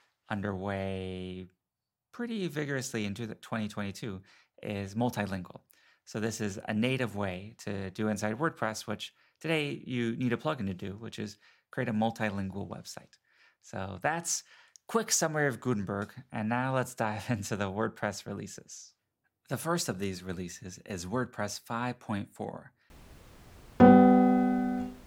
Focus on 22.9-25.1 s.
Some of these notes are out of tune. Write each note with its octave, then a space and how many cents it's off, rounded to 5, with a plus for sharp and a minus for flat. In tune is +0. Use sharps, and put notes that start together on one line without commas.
G3 +0 B3 +25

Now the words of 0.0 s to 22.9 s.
underway pretty vigorously into 2022, is multilingual. So this is a native way to do inside WordPress, which today you need a plugin to do, which is create a multilingual website. So that's quick summary of Gutenberg. And now let's dive into the WordPress releases. The first of these releases is WordPress 5.4,